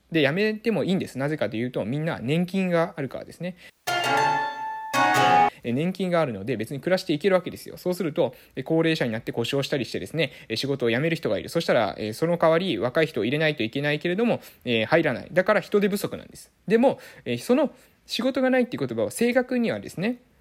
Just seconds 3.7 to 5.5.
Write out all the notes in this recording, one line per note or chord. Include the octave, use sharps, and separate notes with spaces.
F4 F5
D3 C#4
A5
C#4 D#4 F#5
C#3 E3 F3 B3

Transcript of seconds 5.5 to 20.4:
えー、年金があるので別に暮らしていけるわけですよ。そうすると、え高齢者になって故障したりしてですね、え仕事を辞める人がいる。そしたら、えその代わり若い人を入れないといけないけれども、え入らない。だから人手不足なんです。でも、えその仕事がないっていう言葉は正確にはですね、